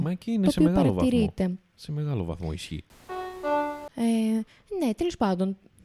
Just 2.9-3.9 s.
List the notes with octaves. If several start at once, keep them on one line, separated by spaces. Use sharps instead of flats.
F#4
D4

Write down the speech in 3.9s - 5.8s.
Ε, ναι, τέλος πάντων,